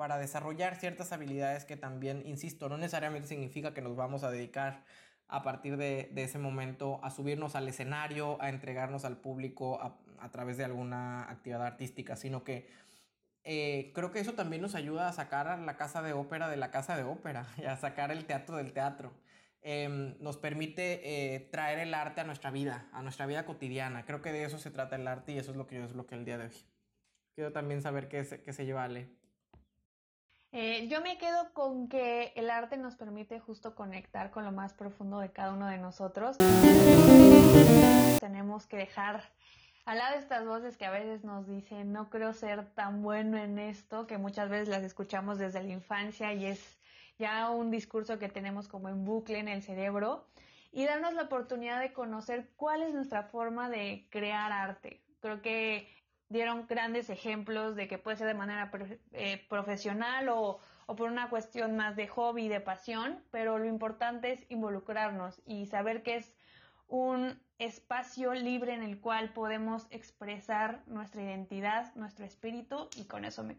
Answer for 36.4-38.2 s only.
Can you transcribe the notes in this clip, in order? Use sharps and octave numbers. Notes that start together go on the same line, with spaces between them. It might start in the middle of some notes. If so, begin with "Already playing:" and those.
Already playing: F#3
A2
G3 D4
C3 D#4
D4
E3 D#4
C4 D4
G3 D#4
D4
C3 D#4
D#3 D4
A#3 D#4
D4
B3
B2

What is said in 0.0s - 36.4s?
para desarrollar ciertas habilidades que también, insisto, no necesariamente significa que nos vamos a dedicar a partir de, ese momento a subirnos al escenario, a entregarnos al público a, través de alguna actividad artística, sino que eh, creo que eso también nos ayuda a sacar la casa de ópera de la casa de ópera y a sacar el teatro del teatro. Em, nos permite eh, traer el arte a nuestra vida, a nuestra vida cotidiana. Creo que de eso se trata el arte y eso es lo que yo desbloqueé el día de hoy. Quiero también saber qué se, qué se lleva Ale. Eh, yo me quedo con que el arte nos permite justo conectar con lo más profundo de cada uno de nosotros.